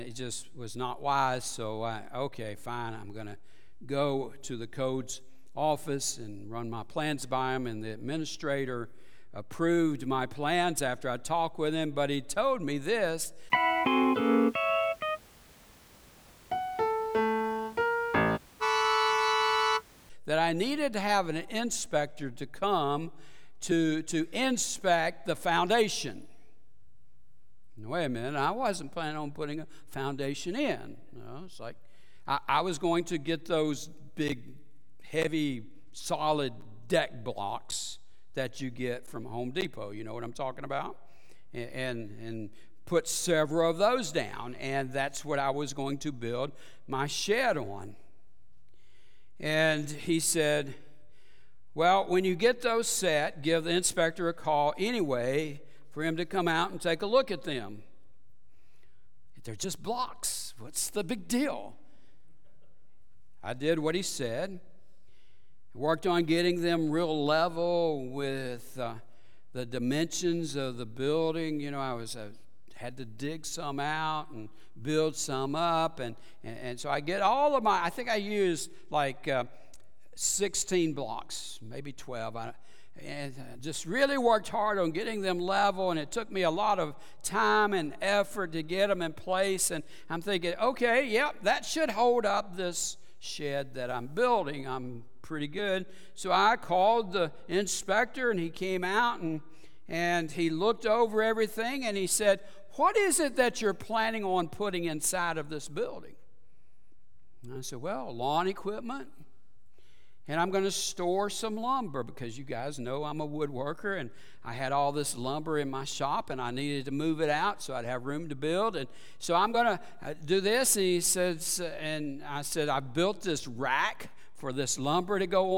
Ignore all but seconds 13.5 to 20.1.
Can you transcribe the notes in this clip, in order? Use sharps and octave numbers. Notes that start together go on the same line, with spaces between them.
E4 F#5 B5
C4 F#4 A4 G#5 C6
A#3 C#4 G#4 A4 B4
C#5 E5
D#5
F#5
A4
A3
A#4
A1
A4 B5 C#6 D6 E6 F#6